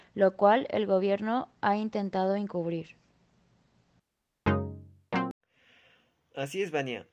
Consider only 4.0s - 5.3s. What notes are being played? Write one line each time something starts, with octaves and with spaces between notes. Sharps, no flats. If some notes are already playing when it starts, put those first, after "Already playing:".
F#2 C#3 G#3 D#4
A#2 F#3 C4